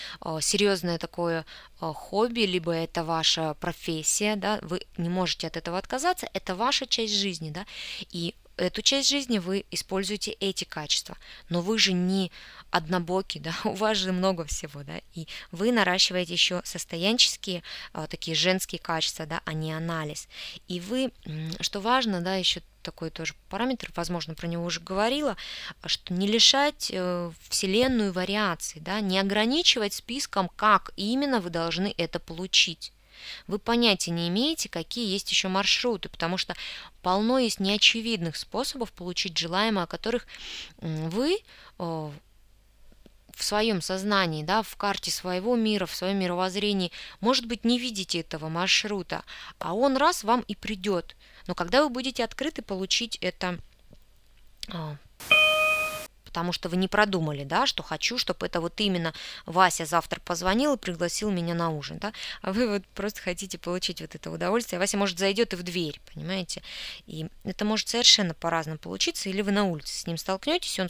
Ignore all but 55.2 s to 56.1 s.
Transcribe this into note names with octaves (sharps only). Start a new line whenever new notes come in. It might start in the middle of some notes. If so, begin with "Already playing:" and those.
D#5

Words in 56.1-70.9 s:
потому что вы не продумали, да, что хочу, чтобы это вот именно Вася завтра позвонил и пригласил меня на ужин, да, а вы вот просто хотите получить вот это удовольствие, Вася, может, зайдет и в дверь, понимаете, и это может совершенно по-разному получиться, или вы на улице с ним столкнетесь, и он